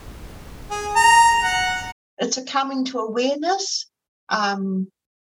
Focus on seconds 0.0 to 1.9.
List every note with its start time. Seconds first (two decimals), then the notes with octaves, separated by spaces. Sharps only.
0.70 G#4
0.96 A#5
1.42 F#5